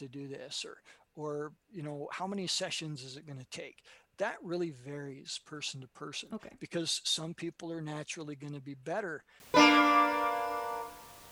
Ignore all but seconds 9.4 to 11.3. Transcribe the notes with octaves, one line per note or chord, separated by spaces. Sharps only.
A#3 D4 B4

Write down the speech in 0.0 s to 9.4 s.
to do this, or, or you know, how many sessions is it going to take? That really varies person to person. Okay. Because some people are naturally going to be better